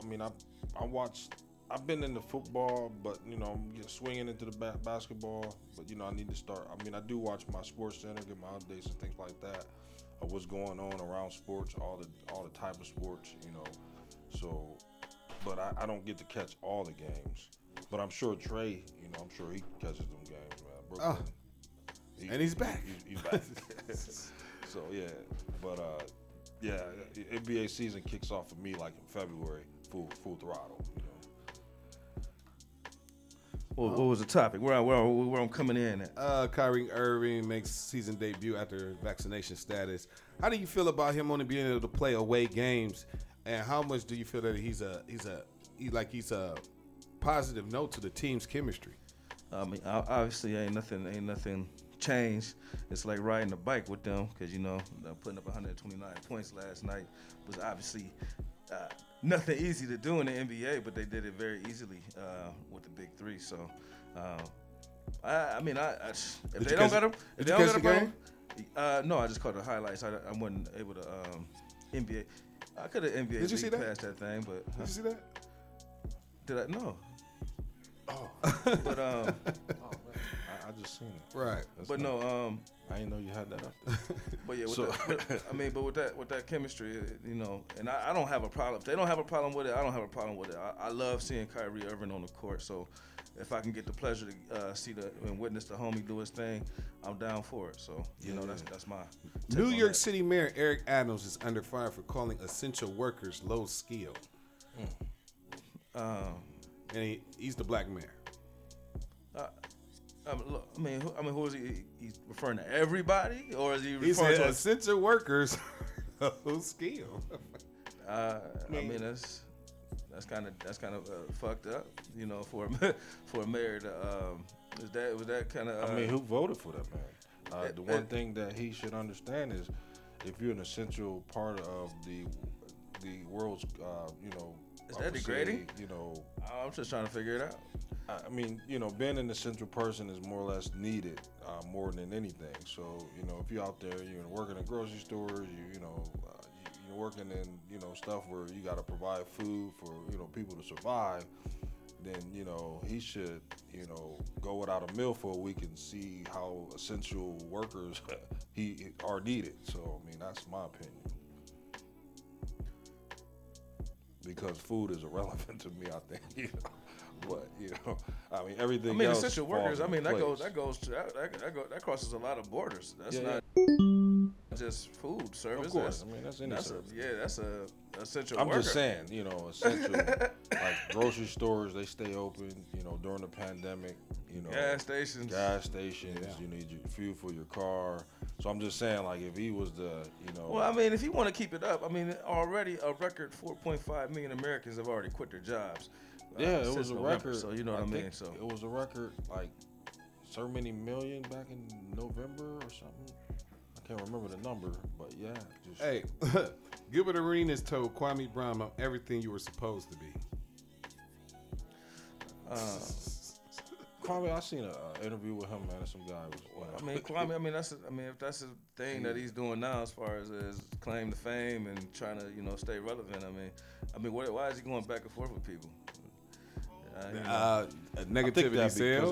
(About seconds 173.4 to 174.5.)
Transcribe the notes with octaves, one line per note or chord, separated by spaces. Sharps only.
F#4
D4
G3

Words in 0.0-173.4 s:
I mean, I I watched. I've been into football, but you know, I'm swinging into the ba- basketball. But you know, I need to start. I mean, I do watch my sports center, get my updates and things like that of what's going on around sports, all the all the type of sports. You know, so. But I, I don't get to catch all the games. But I'm sure Trey, you know, I'm sure he catches them games, man. Brooklyn, Oh. And he's back. He's, he's back. so yeah, but uh, yeah, NBA season kicks off for me like in February, full full throttle. You know. What, what was the topic? Where, I- where, I- where I'm coming in at? Uh, Kyrie Irving makes season debut after vaccination status. How do you feel about him only being able to play away games, and how much do you feel that he's a he's a he like he's a positive note to the team's chemistry? I mean, obviously, ain't nothing, ain't nothing changed. It's like riding a bike with them, because you know, putting up 129 points last night was obviously uh, nothing easy to do in the NBA, but they did it very easily uh, with the big three. So, uh, I, I mean, I, I if Did they don't got them, if they don't got them, uh, no, I just caught the highlights. I, I wasn't able to um, NBA. I could have NBA Did you see that? past that thing, but Did you see that? Did I? No. Oh, but um, I, I just seen it. Right. That's but no, um, I didn't know you had that up. There. But yeah, with So- that, I mean, but with that with that chemistry, uh, you know, and I, I don't have a problem. If they don't have a problem with it, I don't have a problem with it. I, I love seeing Kyrie Irving on the court. So if I can get the pleasure to uh, see the and witness the homie do his thing, I'm down for it. So you know, that's that's my New York that. City Mayor Eric Adams is under fire for calling essential workers low skill. Um, and he, he's the black mayor. Uh, I mean, look, I mean, who, I mean, who is he? He's referring to everybody, or is he He referring said to? essential workers low skill. Uh, I mean, that's that's kind of that's kind of uh, fucked up, you know, for a for a mayor to. Um, is that was that kind of? Uh, I mean, who voted for that man? Uh, the Uh, one uh, thing that he should understand is, if you're an essential part of the the world's, uh, you know, Is that degrading? say, you know, I'm just trying to figure it out. I mean, you know, being an essential person is more or less needed uh, more than anything. So, you know, if you're out there, you're working in grocery stores, you you know, uh, you're working in you know stuff where you got to provide food for you know people to survive. Then you know he should you know go without a meal for a week and see how essential workers he are needed. So I mean that's my opinion. Because food is irrelevant to me, I think. You know? But you know, I mean everything. I mean, else essential workers. I mean, that place. goes that goes to that, that, that, go, that crosses a lot of borders. That's Yeah, not yeah.